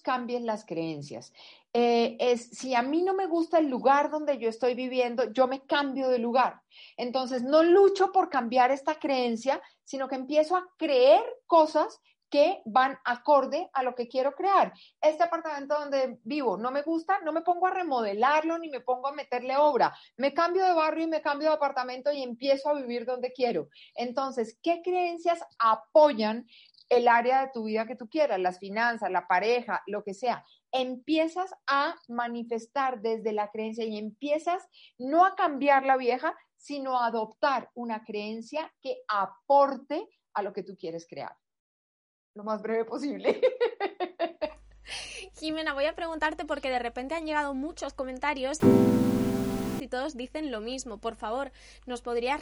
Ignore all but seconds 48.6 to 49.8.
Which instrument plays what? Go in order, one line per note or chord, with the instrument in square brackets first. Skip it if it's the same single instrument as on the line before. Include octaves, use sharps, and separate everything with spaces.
[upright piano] A2 G3 B3 [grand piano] C3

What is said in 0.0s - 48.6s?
cambies las creencias. Eh, es, si a mí no me gusta el lugar donde yo estoy viviendo, yo me cambio de lugar. Entonces, no lucho por cambiar esta creencia, sino que empiezo a creer cosas que van acorde a lo que quiero crear. Este apartamento donde vivo no me gusta, no me pongo a remodelarlo ni me pongo a meterle obra. Me cambio de barrio y me cambio de apartamento y empiezo a vivir donde quiero. Entonces, ¿qué creencias apoyan el área de tu vida que tú quieras, las finanzas, la pareja, lo que sea? Empiezas a manifestar desde la creencia y empiezas no a cambiar la vieja, sino a adoptar una creencia que aporte a lo que tú quieres crear lo más breve posible. Jimena, voy a preguntarte porque de repente han llegado muchos comentarios